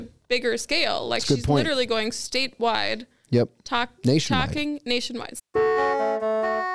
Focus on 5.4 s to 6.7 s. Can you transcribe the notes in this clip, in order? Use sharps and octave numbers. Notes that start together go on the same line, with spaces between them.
F#4 A4
C#4
A3
A3
F#4